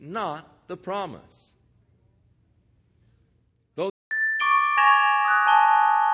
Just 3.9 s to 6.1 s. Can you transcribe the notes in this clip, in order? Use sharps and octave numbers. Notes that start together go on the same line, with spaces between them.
A6
C#6 D6 D7 G7
G#5 C#6 G#6 A#6 E7 F7
D#6 F#6
G#5 A5 G7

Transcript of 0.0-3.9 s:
not the promise. Though